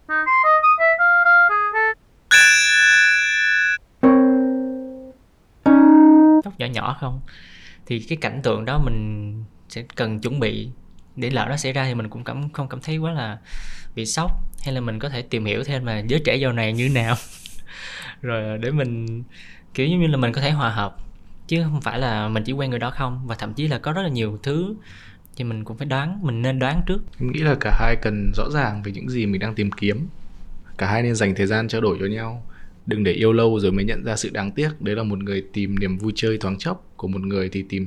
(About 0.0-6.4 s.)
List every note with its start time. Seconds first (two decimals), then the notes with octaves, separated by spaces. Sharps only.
0.10 D#4
0.27 C6
0.44 D#5
0.63 D#6
0.80 E5
0.99 F5
1.25 F5
1.50 G#4
1.74 A4
2.31 F#6 G#6 A6 D7 E7
4.03 C4 A#4 C#5
5.66 C#4 D#4